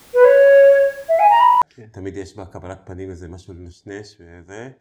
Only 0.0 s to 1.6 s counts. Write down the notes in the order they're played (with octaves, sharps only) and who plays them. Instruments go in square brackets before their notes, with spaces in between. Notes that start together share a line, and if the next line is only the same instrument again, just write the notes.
[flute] B4
C#5
E5
G#5
A#5
B5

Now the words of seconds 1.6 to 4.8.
כן. תמיד יש בקבלת פנים איזה משהו לנשנש וזה,